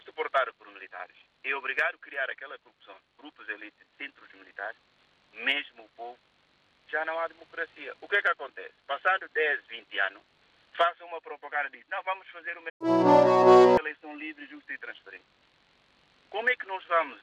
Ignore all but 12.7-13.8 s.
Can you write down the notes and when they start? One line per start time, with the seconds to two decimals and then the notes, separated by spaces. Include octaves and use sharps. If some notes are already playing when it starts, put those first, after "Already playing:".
12.83 B2 F#3 E4
13.04 D4
13.24 F#4
13.46 F#4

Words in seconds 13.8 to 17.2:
eleição livre, justa e transparente. Como é que nós vamos